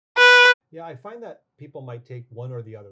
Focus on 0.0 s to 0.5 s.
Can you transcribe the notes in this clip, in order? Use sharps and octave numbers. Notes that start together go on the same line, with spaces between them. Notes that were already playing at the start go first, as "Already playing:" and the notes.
B4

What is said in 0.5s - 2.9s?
Yeah, I find that people might take one or the other.